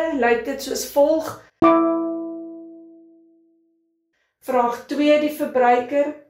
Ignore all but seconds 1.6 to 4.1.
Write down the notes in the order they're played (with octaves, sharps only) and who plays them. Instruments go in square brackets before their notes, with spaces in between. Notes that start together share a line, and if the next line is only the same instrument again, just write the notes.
[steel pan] E4 D6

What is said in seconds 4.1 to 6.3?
Vraag 2 die verbruiker,